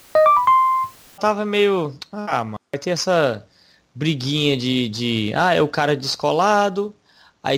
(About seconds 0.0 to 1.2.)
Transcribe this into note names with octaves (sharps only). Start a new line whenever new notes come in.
D#5
D6
B5
C6